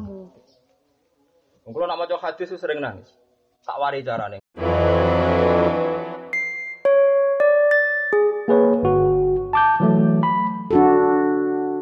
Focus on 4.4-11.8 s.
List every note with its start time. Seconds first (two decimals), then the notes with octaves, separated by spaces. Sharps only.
4.58 F2 E3 F#3 D4
6.33 C7
6.85 C#5
7.40 D5
7.71 A6
8.13 G#4
8.48 A#3 G#4 B4 C#5
8.83 G1 F#4
9.53 A5 D6 G6
9.80 E3 F#3 A3
10.23 B5
10.71 D4 F#4 A4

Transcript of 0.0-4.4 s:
mungkin. Wong kula nak maca hadis sering nangis. Tak wari carane